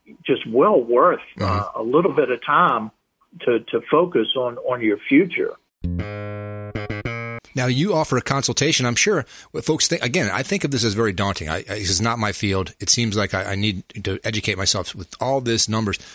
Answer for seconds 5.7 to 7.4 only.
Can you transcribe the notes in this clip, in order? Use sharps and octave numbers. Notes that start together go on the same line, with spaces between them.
F2
G#2
G#2
G#2
A#2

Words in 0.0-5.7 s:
just well worth uh, uh-huh. a little bit of time to, to focus on, on your future.